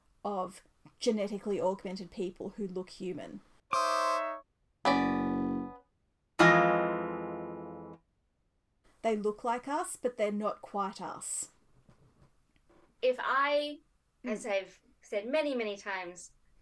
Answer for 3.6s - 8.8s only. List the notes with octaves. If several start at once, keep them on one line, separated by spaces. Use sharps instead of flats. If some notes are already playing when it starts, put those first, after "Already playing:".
D#4 C5 C#5 E5 D6 D#6
F#1 B3 C#4 D5
F2 E3 G#3 F4 D#5 G#5